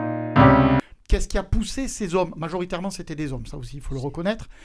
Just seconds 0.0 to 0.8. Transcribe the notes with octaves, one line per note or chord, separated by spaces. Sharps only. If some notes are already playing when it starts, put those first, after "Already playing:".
Already playing: A#2 D#4
C#2 C3 G3 C#4 G4